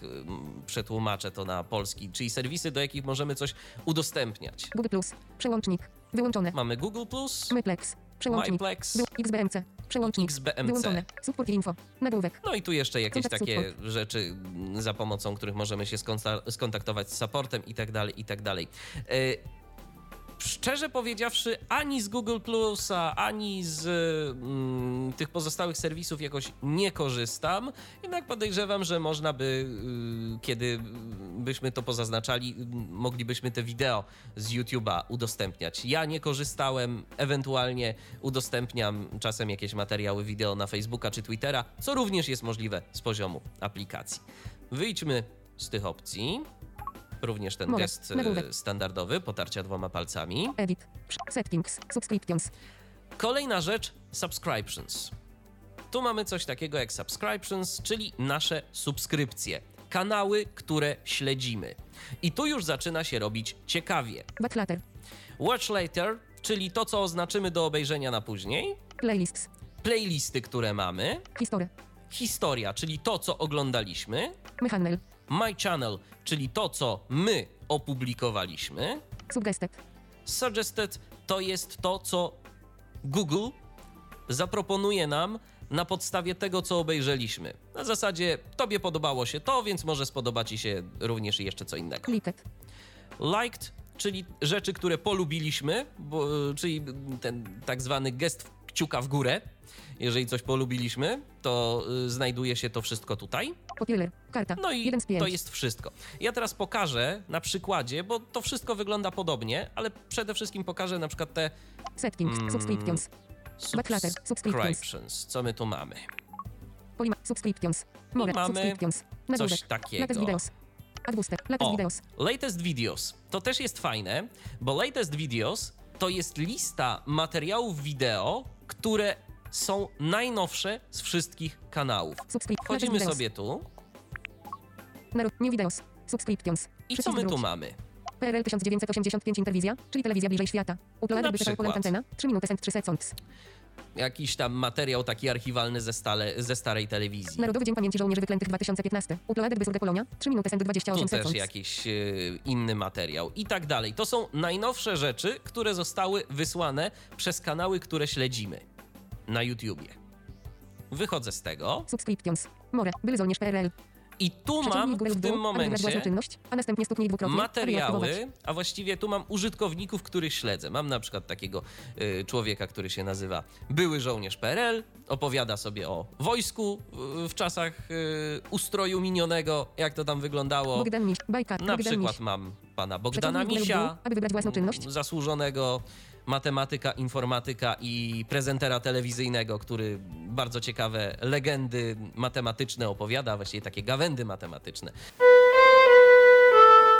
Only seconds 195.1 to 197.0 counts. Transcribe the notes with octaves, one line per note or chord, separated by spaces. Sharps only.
B4
C5
B4
A4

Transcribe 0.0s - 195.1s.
y, przetłumaczę to na polski, czyli serwisy, do jakich możemy coś udostępniać. Google Plus. Przełącznik. Wyłączone. Mamy Google+, Myplex. Przełącznik. MyPlex, XBMC. Przełącznik. XBMC. Wyłączone. Support info. Nagłówek. No i tu jeszcze jakieś Kontakt takie support. rzeczy, mm, za pomocą których możemy się skonta- skontaktować z supportem i tak dalej, i tak dalej. Y, Szczerze powiedziawszy, ani z Google Plusa, ani z mm, tych pozostałych serwisów jakoś nie korzystam. Jednak podejrzewam, że można by, y, kiedy byśmy to pozaznaczali, y, moglibyśmy te wideo z YouTube'a udostępniać. Ja nie korzystałem, ewentualnie udostępniam czasem jakieś materiały wideo na Facebooka czy Twittera, co również jest możliwe z poziomu aplikacji. Wyjdźmy z tych opcji. Również ten Mogę. gest e, standardowy, potarcia dwoma palcami. Edit. Settings. Subscriptions. Kolejna rzecz, subscriptions. Tu mamy coś takiego jak subscriptions, czyli nasze subskrypcje, kanały, które śledzimy. I tu już zaczyna się robić ciekawie. Backlater. Watch later, czyli to, co oznaczymy do obejrzenia na później, Playlists. playlisty, które mamy, History. historia, czyli to, co oglądaliśmy. My channel, czyli to, co my opublikowaliśmy, Suggested. Suggested to jest to, co Google zaproponuje nam na podstawie tego, co obejrzeliśmy. Na zasadzie, tobie podobało się to, więc może spodoba ci się również jeszcze co innego. Clicked. Liked, czyli rzeczy, które polubiliśmy, bo, czyli ten tak zwany gest kciuka w górę. Jeżeli coś polubiliśmy, to y, znajduje się to wszystko tutaj. Popular. Karta. No i 1 z 5. to jest wszystko. Ja teraz pokażę na przykładzie, bo to wszystko wygląda podobnie, ale przede wszystkim pokażę na przykład te Settings. Mm, Subscriptions. Subscriptions. subscriptions. Co my tu mamy? Polima. Subscriptions. More. mamy Subscriptions. Coś takiego. Latest videos. Latest O, videos. latest videos. To też jest fajne, bo latest videos to jest lista materiałów wideo, które są najnowsze z wszystkich kanałów. Wchodzimy sobie tu New videos. Subscriptions. i co my tu mamy? PRL 1985 Interwizja, czyli telewizja bliżej świata. Uploaded by. Poland antena. 3 minuty and 3 seconds. Jakiś tam materiał taki archiwalny ze, stale, ze starej telewizji. Narodowy Dzień Pamięci Żołnierzy Wyklętych 2015. Uploaded by Sur de Polonia. 3 minuty and 28 Tu też jakiś e, inny materiał i tak dalej. To są najnowsze rzeczy, które zostały wysłane przez kanały, które śledzimy na YouTubie. Wychodzę z tego Subscriptions. More. Były żołnierz PRL. i tu mam w tym momencie a następnie materiały, a właściwie tu mam użytkowników, których śledzę. Mam na przykład takiego y, człowieka, który się nazywa były żołnierz PRL, opowiada sobie o wojsku y, w czasach y, ustroju minionego, jak to tam wyglądało. Bogdan Miś. Bajka. Na Bogdan przykład Miś. mam pana Bogdana Misia, aby wybrać własną czynność. zasłużonego matematyka, informatyka i prezentera telewizyjnego, który bardzo ciekawe legendy matematyczne opowiada, właściwie takie gawędy matematyczne.